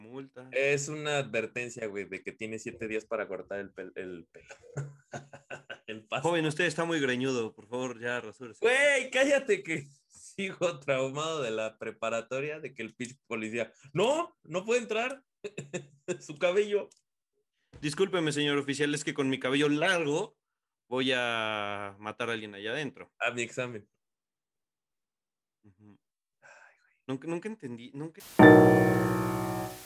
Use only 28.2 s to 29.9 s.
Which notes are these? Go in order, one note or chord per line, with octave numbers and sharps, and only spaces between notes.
B1 A2 F#4 A#4 A6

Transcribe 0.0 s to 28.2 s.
multa. Es una advertencia, güey, de que tiene siete días para cortar el, pel- el pelo. el paso. Joven, usted está muy greñudo, por favor, ya rasúrese. Güey, cállate que sigo traumado de la preparatoria de que el pitch policía, no, no puede entrar. Su cabello. Discúlpeme, señor oficial, es que con mi cabello largo voy a matar a alguien allá adentro. A mi examen. Ujú. Nunca, nunca entendí, nunca